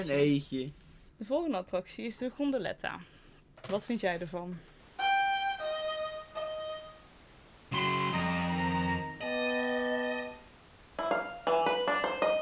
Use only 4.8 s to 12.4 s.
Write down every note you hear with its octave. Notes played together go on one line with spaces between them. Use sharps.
G5
D#5
D#5
F#2 C#3 F#3 B5 C6
F2 G3 D#5 A#5
D#3 A#5
B3 G4 D#5 A5
E4
F5
E3
B4
D4
C5
D#5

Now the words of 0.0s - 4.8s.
Een eetje. De volgende attractie is de gondoletta. Wat vind jij ervan?